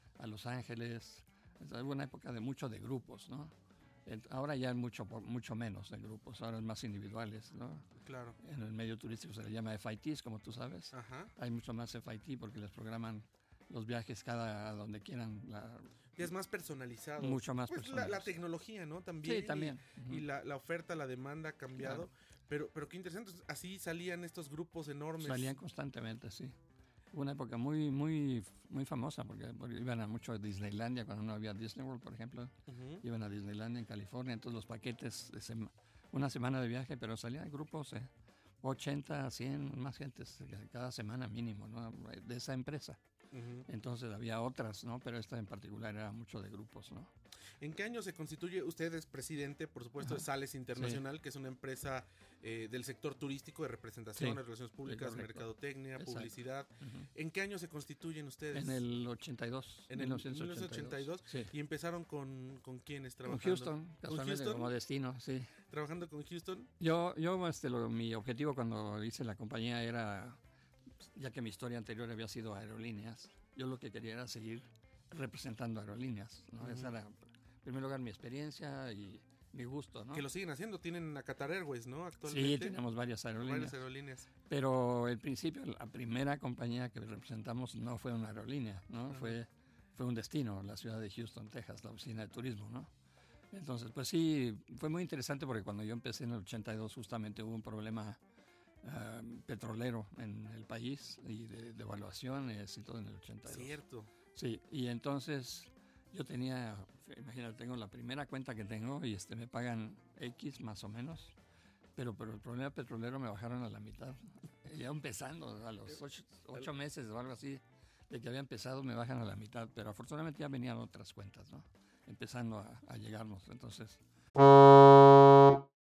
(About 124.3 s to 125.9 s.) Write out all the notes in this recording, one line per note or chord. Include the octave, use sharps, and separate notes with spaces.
C#3